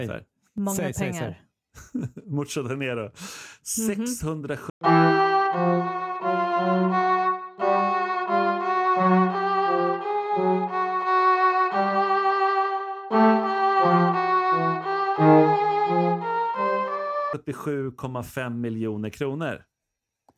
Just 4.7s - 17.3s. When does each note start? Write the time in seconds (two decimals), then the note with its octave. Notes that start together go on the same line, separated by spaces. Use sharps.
4.84 E3 G4
5.53 F3 F#4
6.22 F#3 F4
6.56 F#3
6.91 F#4
7.60 G3 F#4
8.28 G3 F4
8.63 F#4
8.97 F#3
9.32 G4
9.67 F3
10.02 G#4
10.35 F#3
10.70 F#4
11.04 F#4
11.73 G3 G4
13.12 A3 G4
13.46 G4
13.81 F3
14.14 F#4
14.50 E3
14.83 G4
15.17 D#3 G#4
15.87 F3
16.22 A#4
16.56 G3 C5
16.90 D5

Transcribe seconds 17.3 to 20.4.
677,5 miljoner kronor.